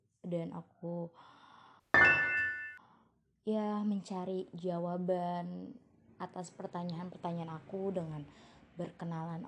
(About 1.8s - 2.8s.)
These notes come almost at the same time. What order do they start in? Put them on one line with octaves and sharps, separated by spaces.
A6 C7 F#6 E7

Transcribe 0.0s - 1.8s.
dan aku